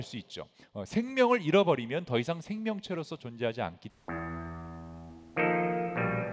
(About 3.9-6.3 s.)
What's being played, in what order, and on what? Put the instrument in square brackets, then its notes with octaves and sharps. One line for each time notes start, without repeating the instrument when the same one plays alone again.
[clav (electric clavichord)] E2
D#3 F3 A#3 D#4 A4
A#1 B2 G3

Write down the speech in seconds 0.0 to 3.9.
수 있죠. 어, 생명을 잃어버리면 더 이상 생명체로서 존재하지 않기